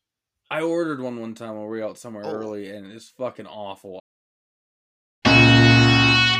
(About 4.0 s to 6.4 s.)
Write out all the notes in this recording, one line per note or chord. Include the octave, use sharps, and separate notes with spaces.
C#2 A#2 F#4